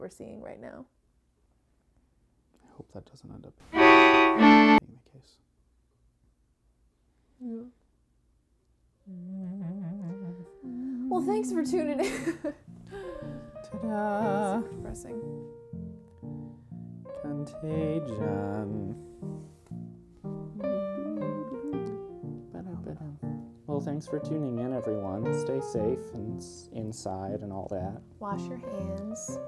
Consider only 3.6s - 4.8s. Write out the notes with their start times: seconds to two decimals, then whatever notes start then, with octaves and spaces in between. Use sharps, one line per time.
3.76 E4 F#4 G4 C#5 A5 D#6
4.37 A3 D4 A4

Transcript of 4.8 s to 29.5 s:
being the case. Well, thanks for tuning in. Ta-da! Depressing. Contagion. Thanks for tuning in, everyone. Stay safe and s- inside and all that. Wash your hands.